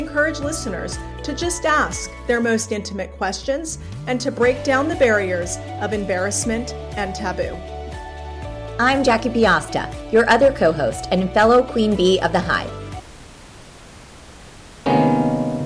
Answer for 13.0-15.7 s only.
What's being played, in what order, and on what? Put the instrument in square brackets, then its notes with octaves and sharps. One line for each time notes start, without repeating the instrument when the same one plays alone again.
[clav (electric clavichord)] C3 D#3 G#3 A#3 B3 C#4